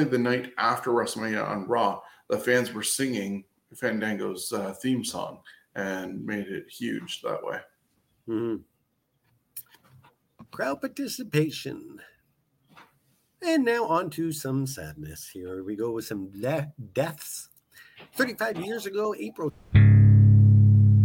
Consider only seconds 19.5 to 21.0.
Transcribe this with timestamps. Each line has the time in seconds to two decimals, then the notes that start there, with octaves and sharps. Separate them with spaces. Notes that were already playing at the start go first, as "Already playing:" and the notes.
19.75 G#2 C#3